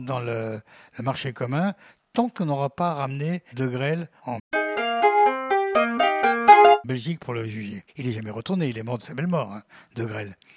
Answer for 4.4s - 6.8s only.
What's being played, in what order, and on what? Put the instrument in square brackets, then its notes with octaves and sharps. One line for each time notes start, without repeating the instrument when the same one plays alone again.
[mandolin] D#4 G#4
A#3 F5
F4 G#4
C4
G4
A#3 D#5
D#4 F5
G4
A#3 G5
G#4 G#5
F4
F5